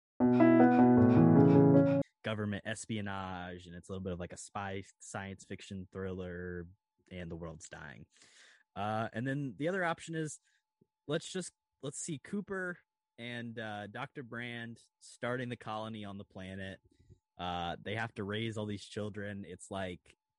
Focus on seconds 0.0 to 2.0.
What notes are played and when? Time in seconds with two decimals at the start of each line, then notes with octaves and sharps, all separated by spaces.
0.20 B2
0.40 E4
0.60 B3
0.79 B2
0.97 A2
1.17 E3
1.35 C#3
1.55 C#3
1.74 C#4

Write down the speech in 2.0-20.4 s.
government espionage and it's a little bit of like a spy science fiction thriller and the world's dying. Uh, and then the other option is let's just let's see Cooper and uh, Dr. Brand starting the colony on the planet. Uh, they have to raise all these children. It's like